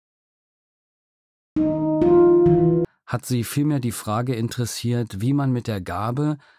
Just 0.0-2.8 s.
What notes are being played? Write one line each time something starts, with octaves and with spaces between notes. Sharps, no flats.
D#4
F4
E3